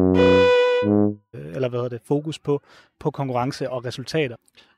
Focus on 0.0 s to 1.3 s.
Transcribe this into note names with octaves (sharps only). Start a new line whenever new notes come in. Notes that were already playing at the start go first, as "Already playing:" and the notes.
Already playing: F#2
B4
G#2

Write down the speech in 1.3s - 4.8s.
eller hvad hedder det, fokus på, på konkurrence og resultater?